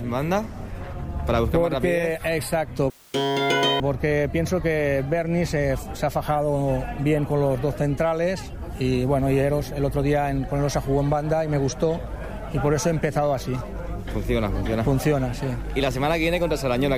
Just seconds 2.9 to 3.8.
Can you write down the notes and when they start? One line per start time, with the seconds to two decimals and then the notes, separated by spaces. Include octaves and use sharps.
3.14 C#3
3.36 F5
3.50 B4
3.63 D#5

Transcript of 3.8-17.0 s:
porque pienso que Bernie se, se ha fajado bien con los dos centrales y bueno, y Eros el otro día en, con Eros jugó en banda y me gustó y por eso he empezado así. Funciona, funciona. Funciona, sí. Y la semana que viene contra Sarañola,